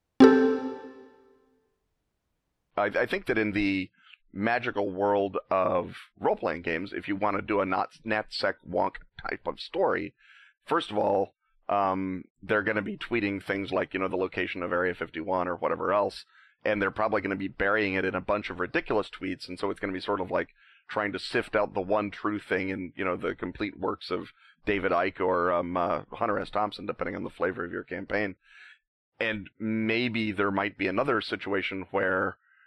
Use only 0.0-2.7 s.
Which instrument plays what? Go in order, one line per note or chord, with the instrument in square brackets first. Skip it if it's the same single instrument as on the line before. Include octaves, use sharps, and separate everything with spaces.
[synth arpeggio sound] C4 G4 A4